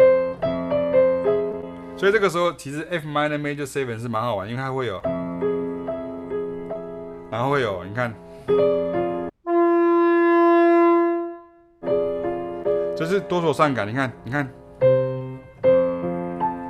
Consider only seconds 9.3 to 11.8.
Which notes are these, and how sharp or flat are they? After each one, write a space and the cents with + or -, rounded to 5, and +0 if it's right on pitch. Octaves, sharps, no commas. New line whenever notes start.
F4 -40